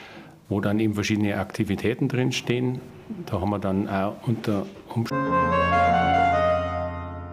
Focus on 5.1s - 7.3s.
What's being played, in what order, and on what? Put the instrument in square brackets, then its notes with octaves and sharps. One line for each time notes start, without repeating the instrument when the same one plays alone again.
[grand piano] C#3 [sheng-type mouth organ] C5
[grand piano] F2 [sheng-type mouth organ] C5
[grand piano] F2
[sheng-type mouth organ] C#5
[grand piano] F2
[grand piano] F2 [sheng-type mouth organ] F5
[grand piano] F2
[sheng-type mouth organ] F#5
[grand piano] C#3
[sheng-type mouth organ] F5
[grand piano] F2
[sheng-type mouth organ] D#5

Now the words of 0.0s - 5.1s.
wo dann eben verschiedene Aktivitäten drinstehen. Da haben wir dann auch unter,